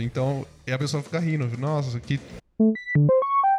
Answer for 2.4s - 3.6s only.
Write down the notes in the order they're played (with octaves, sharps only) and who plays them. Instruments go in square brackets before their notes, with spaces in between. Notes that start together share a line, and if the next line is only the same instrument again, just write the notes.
[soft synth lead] A3
B6
D3
C5
C#6
G5